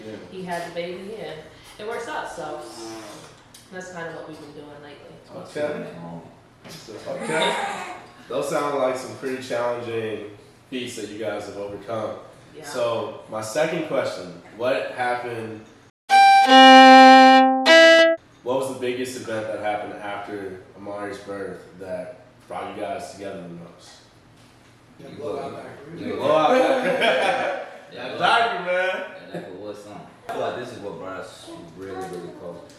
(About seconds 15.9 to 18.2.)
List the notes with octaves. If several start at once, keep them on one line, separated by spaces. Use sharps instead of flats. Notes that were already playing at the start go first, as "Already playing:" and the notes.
G5
C4
E4